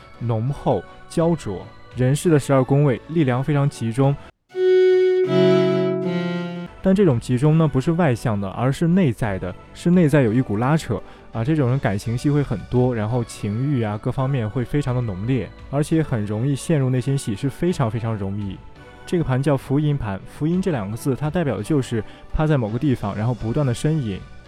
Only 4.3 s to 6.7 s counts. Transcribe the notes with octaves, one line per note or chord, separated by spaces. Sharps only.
F#4
C#3 F#3 E4
F3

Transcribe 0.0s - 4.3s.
浓厚焦灼。人事的十二宫位力量非常集中，